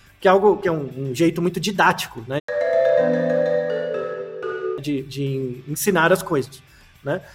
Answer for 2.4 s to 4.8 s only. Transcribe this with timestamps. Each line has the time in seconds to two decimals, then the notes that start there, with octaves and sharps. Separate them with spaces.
2.48 B4 D5
2.61 C5 E5
2.73 C5 E5
2.85 B4 D5
2.97 E3 B3 D4 B4 D5
3.13 C5 E5
3.30 B4 D5
3.46 B4 D5
3.70 A4 C5
3.94 G4 B4
4.43 F#4 A4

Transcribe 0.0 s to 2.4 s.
que é algo que é um, um jeito muito didático, né?